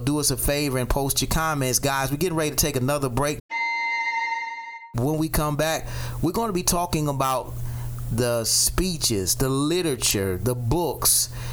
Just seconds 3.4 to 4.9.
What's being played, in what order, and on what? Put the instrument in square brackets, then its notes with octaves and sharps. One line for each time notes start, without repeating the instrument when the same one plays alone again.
[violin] A#5 C7